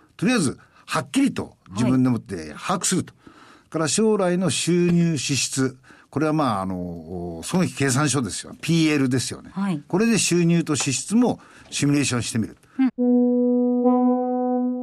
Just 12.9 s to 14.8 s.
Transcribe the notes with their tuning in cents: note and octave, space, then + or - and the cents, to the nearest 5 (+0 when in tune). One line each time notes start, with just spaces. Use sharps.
B3 -10
B3 +20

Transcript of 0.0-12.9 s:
とりあえずはっきりと自分でもって把握すると。から将来の収入支出。これはまあ、あの、損益計算書ですよ。PL ですよね。はいこれで収入と支出もシミュレーションしてみる。